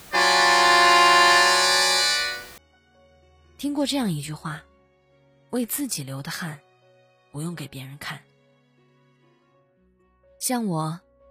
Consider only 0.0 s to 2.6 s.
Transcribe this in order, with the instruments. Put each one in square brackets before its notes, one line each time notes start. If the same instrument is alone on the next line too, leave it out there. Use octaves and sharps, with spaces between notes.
[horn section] F#3 G#5 A5 [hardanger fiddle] F4 [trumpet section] F#4 B4 D5